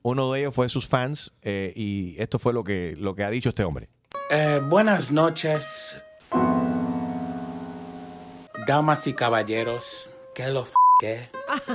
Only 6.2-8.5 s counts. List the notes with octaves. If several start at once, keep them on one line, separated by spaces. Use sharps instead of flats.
G#1 F2 B3 F#4 E5 C6